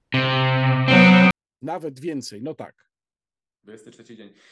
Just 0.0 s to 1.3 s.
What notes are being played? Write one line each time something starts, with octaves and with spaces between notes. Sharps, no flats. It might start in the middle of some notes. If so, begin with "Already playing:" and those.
C3
F#3 B3 C4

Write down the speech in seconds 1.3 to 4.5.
Nawet więcej, no tak. 23 dzień.